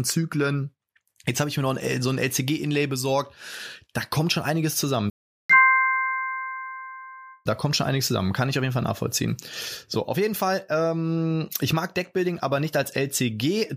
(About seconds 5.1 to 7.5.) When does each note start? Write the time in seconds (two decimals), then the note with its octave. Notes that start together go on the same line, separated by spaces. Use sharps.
5.50 C6 G6 C7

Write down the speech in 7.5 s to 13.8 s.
Da kommt schon einiges zusammen. Kann ich auf jeden Fall nachvollziehen. So, auf jeden Fall. Ähm, ich mag Deckbuilding, aber nicht als LCG.